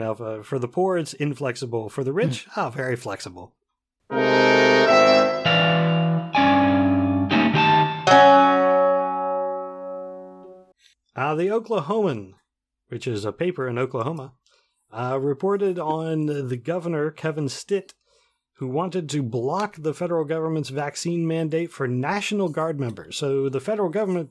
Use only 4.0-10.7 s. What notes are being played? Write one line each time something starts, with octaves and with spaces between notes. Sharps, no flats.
C3 G#3 A3 D#4 A#4
G#1 E2 C4 E5
E3 B4 D5 F5
G2 C#4 D5 G#5
A3 A#3 C#4 D#4 G4
D#3 G4 G#5 A5
F#3 C#4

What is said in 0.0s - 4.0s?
Alpha. For the poor, it's inflexible. For the rich, ah, very flexible.